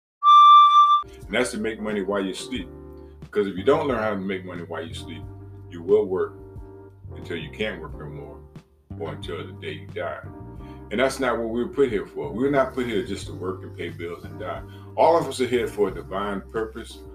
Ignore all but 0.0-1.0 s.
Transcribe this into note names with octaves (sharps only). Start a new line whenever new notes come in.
D6